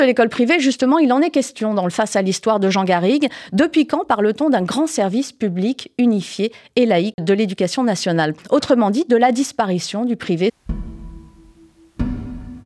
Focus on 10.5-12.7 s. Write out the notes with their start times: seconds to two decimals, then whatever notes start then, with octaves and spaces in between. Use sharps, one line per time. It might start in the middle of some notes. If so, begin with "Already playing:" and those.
10.69 E4
11.99 B3